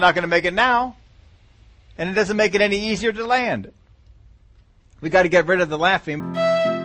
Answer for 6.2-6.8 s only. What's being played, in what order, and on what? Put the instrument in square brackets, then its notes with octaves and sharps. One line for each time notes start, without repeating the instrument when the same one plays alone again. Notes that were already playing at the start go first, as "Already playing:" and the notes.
Already playing: [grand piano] F2 C3 F3
[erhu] E5
[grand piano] C3 F3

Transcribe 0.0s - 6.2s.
not going to make it now. And it doesn't make it any easier to land. We got to get rid of the laughing.